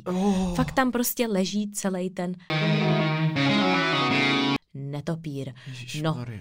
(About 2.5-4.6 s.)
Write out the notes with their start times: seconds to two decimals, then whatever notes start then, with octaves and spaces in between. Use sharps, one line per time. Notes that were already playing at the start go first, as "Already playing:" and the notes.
Already playing: D#3 E3
2.61 G#3
2.72 A3
2.81 F#4
2.90 E4
3.00 D#4
3.36 C#3 C#4
3.46 C#4
3.49 G#3
3.54 E4
3.61 F#3 C#4
3.73 E3 E4
3.83 F#4
3.92 C#3 D#4
4.01 B3
4.11 C#3 A3
4.30 E4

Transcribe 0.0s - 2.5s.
Oh. Fakt tam prostě leží celý ten